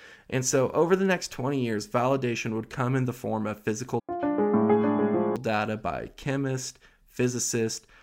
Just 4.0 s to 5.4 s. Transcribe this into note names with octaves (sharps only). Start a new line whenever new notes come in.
F4
D4
G#3
A2
G#4
D4
G#3
F3